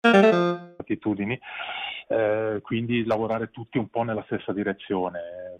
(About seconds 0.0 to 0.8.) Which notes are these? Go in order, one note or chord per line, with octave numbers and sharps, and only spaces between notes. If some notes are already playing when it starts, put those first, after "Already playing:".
A#3
G3
A3
F3